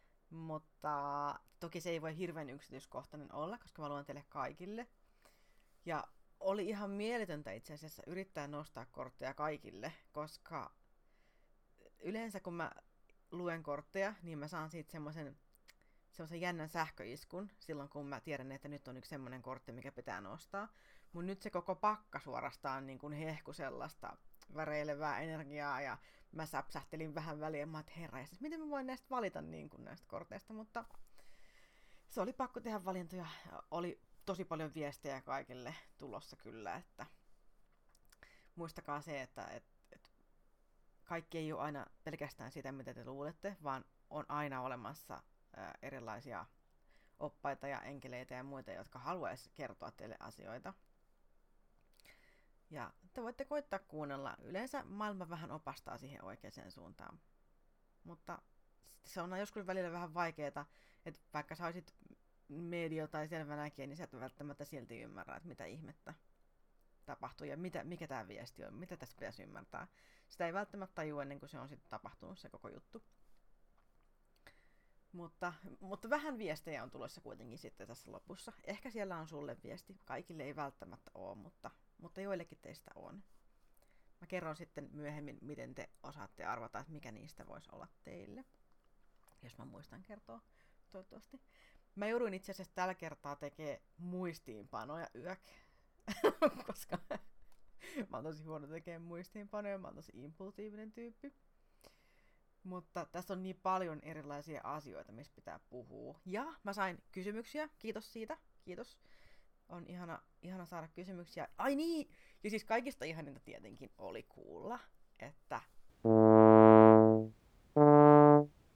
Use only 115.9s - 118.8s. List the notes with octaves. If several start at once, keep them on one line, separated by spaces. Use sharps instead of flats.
A2
D3